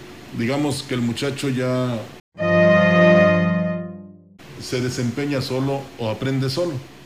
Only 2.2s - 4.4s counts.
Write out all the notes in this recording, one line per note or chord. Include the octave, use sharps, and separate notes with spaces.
G2 F3 F4 D#5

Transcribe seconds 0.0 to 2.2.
digamos que el muchacho ya